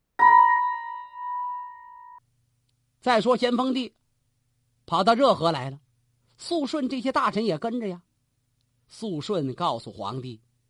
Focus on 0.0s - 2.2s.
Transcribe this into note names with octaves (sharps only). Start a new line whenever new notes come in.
A#5 B5